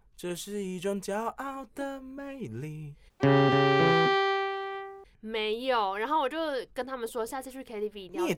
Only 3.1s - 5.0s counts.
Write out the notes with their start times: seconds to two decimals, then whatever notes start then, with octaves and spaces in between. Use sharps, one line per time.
3.23 C#3 G4
3.52 C#3
3.80 E3